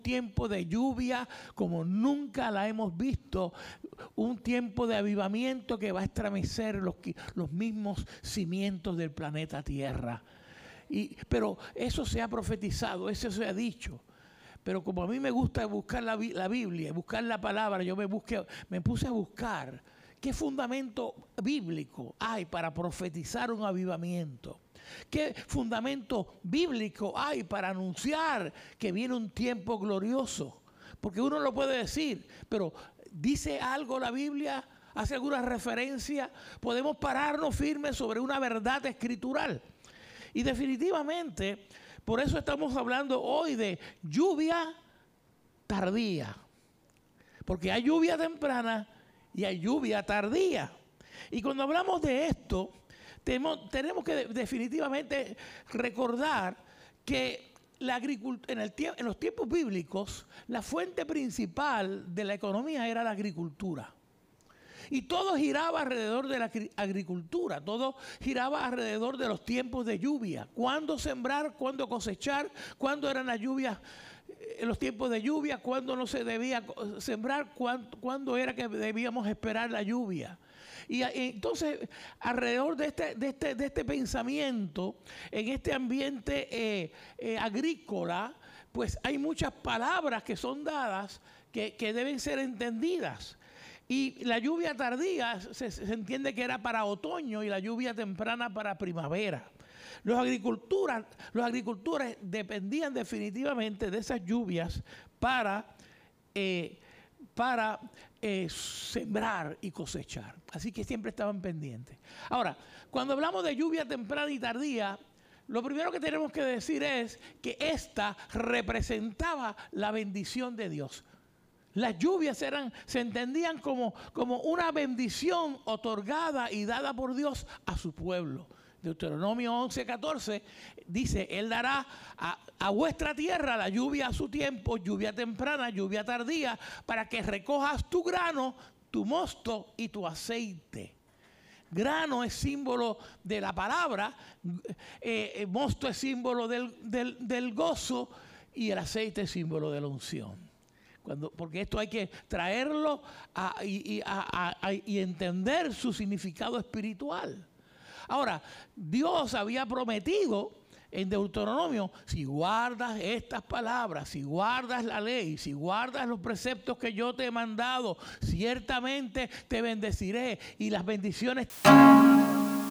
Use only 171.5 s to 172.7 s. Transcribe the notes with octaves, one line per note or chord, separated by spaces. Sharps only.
G#3 A#3 C#4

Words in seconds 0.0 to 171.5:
tiempo de lluvia como nunca la hemos visto, un tiempo de avivamiento que va a estremecer los, mismos cimientos del planeta Tierra. Pero eso se ha profetizado, eso se ha dicho. Pero como a mí me gusta buscar la, Biblia, buscar la palabra, yo me, busqué, me puse a buscar qué fundamento bíblico hay para profetizar un avivamiento. ¿Qué fundamento bíblico hay para anunciar que viene un tiempo glorioso? Porque uno lo puede decir, pero ¿dice algo la Biblia? ¿Hace alguna referencia? Podemos pararnos firmes sobre una verdad escritural. Y definitivamente por eso estamos hablando hoy de lluvia tardía. Porque hay lluvia temprana y hay lluvia tardía. Y cuando hablamos de esto, tenemos, que definitivamente recordar que la en, los tiempos bíblicos, la fuente principal de la economía era la agricultura. Y todo giraba alrededor de la agricultura, todo giraba alrededor de los tiempos de lluvia. Cuándo sembrar, cuándo cosechar, cuándo eran las lluvias, eh, los tiempos de lluvia, cuándo no se debía sembrar, cuándo, era que debíamos esperar la lluvia. Y entonces, alrededor de este, de este, de este pensamiento, en este ambiente eh, eh, agrícola, pues hay muchas palabras que son dadas que deben ser entendidas. Y la lluvia tardía se, entiende que era para otoño y la lluvia temprana para primavera. Los, los agricultores dependían definitivamente de esas lluvias para, eh, para eh, sembrar y cosechar. Así que siempre estaban pendientes. Ahora, cuando hablamos de lluvia temprana y tardía, lo primero que tenemos que decir es que esta representaba la bendición de Dios. Las lluvias eran, se entendían como, como una bendición otorgada y dada por Dios a su pueblo. Deuteronomio 11:14 dice, Él dará a, a, vuestra tierra la lluvia a su tiempo, lluvia temprana, lluvia tardía, para que recojas tu grano, tu mosto y tu aceite. Grano es símbolo de la palabra, eh, eh, mosto es símbolo del, del gozo y el aceite es símbolo de la unción porque esto hay que traerlo y, entender su significado espiritual. Ahora, Dios había prometido en Deuteronomio, si guardas estas palabras, si guardas la ley, si guardas los preceptos que yo te he mandado, ciertamente te bendeciré y las bendiciones